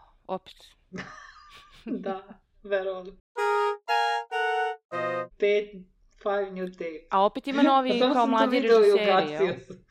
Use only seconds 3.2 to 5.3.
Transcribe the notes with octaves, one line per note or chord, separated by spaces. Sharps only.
G#4 A#4
A#4 F5 G#5 A#5
A4 A#4 F#5
B2 F3 C5 D#5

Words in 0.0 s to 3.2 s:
opet. da, verovali.